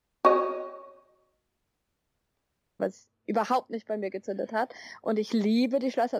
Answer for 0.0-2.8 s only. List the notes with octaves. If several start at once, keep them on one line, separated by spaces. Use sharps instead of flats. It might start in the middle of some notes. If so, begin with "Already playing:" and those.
F#4 C#5 D#5